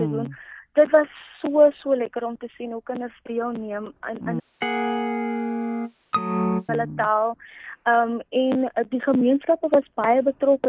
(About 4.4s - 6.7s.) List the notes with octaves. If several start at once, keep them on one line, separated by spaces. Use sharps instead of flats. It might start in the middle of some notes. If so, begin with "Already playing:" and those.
A#3 G#4 F#5
F#3 A3 D#6